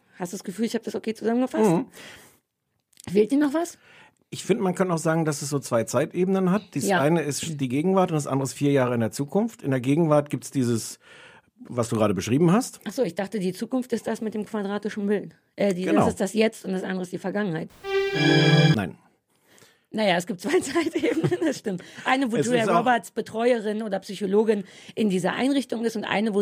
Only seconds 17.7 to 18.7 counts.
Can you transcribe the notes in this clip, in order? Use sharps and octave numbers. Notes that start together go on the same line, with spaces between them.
G4
D3 E3 G5 G#6